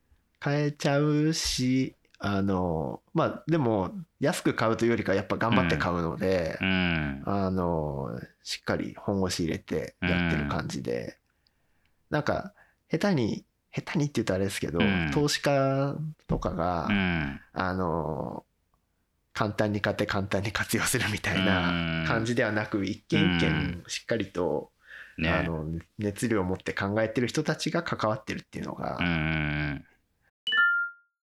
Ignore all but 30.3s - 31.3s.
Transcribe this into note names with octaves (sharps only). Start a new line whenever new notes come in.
F#7
A6
F6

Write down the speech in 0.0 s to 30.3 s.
買えちゃうし、あの、まあでも、安く買うというよりかやっぱ頑張って買うので、うん。あの、しっかり本腰入れてやってる感じで、なんか、下手に、下手にって言うとあれですけど、うん投資家とかが、うん。あの、簡単に買って簡単に活用するみたいな感じではなく、一件一件しっかりと、ねあの、熱量を持って考えてる人たちが関わってるっていうのがう、ん。